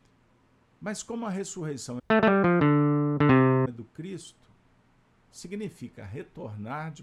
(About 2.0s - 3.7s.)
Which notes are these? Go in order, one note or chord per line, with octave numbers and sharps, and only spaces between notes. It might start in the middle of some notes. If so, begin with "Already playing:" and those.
A3
A3
G3
F3
D3
D3
C3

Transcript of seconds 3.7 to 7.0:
é do Cristo, significa retornar de